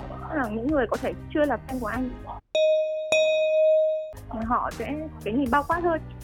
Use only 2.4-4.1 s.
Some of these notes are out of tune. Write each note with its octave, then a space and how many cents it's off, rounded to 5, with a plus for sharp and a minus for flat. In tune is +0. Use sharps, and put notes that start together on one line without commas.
D#5 +5
D#5 +10